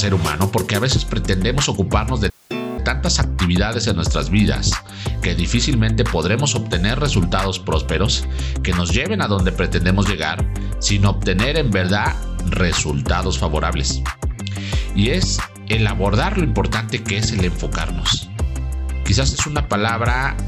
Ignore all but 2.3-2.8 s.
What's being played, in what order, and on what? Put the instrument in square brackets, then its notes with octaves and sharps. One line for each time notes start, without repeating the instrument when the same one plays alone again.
[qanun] B2 A3 A5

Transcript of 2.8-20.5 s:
tantas actividades en nuestras vidas que difícilmente podremos obtener resultados prósperos que nos lleven a donde pretendemos llegar sin obtener en verdad resultados favorables. Y es el abordar lo importante que es el enfocarnos. Quizás es una palabra